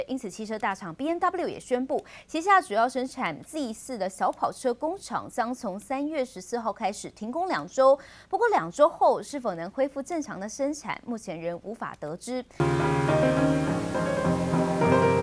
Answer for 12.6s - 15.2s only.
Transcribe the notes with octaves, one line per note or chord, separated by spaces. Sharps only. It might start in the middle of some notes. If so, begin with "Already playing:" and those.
Already playing: D#2 C#3 F4
D#2 C#3
D#2 D#3 D#4
C4
D#2 D#3 C#4
A#1 G#2 D#3
A#1 G#2 D#3 C5
C#5
C5
F1 F2 C3 D#3
F1 F2 C3 D#3
G1 F2 C3 A#4
C5
A#4